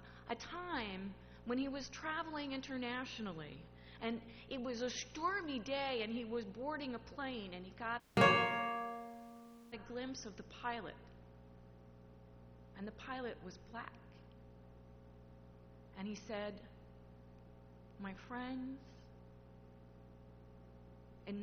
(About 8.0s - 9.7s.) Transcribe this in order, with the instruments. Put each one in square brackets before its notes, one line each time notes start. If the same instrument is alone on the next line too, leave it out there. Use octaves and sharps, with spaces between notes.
[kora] A#3 C#5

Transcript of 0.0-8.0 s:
a time when he was traveling internationally. And it was a stormy day, and he was boarding a plane, and he got